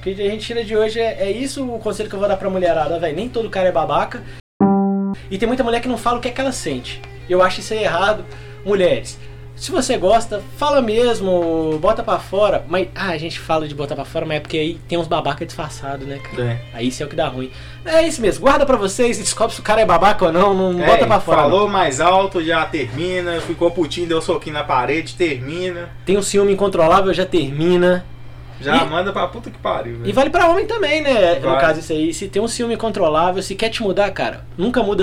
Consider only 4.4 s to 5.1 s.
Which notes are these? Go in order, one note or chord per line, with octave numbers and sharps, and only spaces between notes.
G3